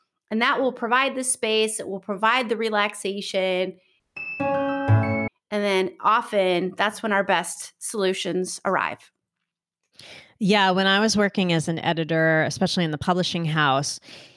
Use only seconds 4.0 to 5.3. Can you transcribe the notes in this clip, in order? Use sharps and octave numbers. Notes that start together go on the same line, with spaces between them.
E7
C#4
G6
E6
A2
C#7